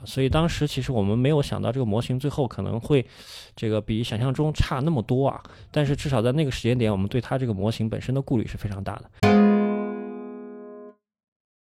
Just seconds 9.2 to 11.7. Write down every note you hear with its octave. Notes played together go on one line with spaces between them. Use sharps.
G#3 B3 F4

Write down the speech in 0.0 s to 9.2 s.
所以当时其实我们没有想到这个模型最后可能会这个比想象中差那么多啊。但是至少在那个时间点，我们对它这个模型本身的顾虑是非常大的。